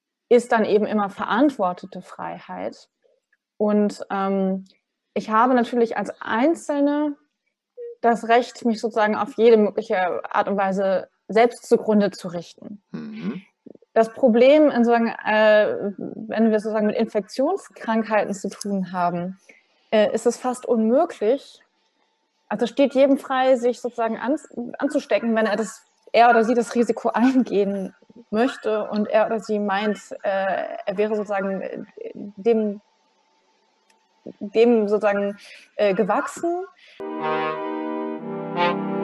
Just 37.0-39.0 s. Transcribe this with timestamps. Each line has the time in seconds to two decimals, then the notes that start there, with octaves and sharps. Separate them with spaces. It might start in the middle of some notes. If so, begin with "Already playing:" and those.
Already playing: A#3 D#4 G4 B4
37.20 D#3
38.23 E3 G3 A#3 D4
38.56 F3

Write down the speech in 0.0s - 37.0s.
ist dann eben immer verantwortete Freiheit. Und ähm, ich habe natürlich als Einzelne das Recht, mich sozusagen auf jede mögliche Art und Weise selbst zugrunde zu richten. Mhm. Das Problem, insofern, äh, wenn wir sozusagen mit Infektionskrankheiten zu tun haben, äh, ist es fast unmöglich. Also steht jedem frei, sich sozusagen an, anzustecken, wenn er das er oder sie das Risiko eingehen möchte und er oder sie meint, äh, er wäre sozusagen äh, dem, dem sozusagen äh, gewachsen.